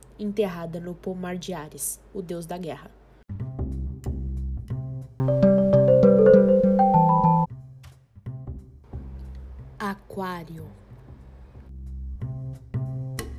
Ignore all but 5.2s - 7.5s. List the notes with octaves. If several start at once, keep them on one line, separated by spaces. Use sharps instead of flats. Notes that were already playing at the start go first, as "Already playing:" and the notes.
Already playing: C3
D5
G3 D5
D5
C3 D5
C5
G3 B4
A4
C5
G3 B4
C5
G3
G5
E3 A5
B5
E3 A5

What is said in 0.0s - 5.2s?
enterrada no pomar de Ares, o deus da guerra.